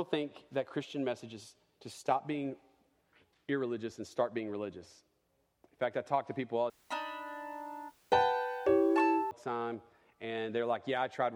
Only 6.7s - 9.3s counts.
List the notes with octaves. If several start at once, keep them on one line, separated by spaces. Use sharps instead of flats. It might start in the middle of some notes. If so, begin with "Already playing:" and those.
D4 D#4 B5
B4 F#5 G5 A5
E4 G4 C#5
A5 C#6 E6